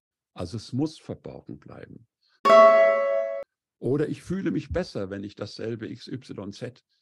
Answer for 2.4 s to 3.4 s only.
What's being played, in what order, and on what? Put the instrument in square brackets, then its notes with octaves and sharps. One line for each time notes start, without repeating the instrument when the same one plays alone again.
[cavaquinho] C#5 E5